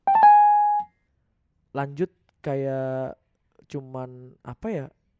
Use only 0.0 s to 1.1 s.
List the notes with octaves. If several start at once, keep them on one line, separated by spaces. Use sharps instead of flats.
G5
A5
G#5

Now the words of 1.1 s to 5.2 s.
lanjut kayak cuman apa ya